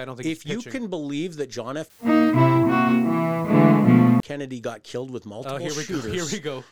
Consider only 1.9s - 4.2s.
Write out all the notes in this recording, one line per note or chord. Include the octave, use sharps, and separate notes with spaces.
A#3 D#4
C3 E4
C3 A#3 F#4
E3
D3 E3 G#3 A3
B2 F3 A3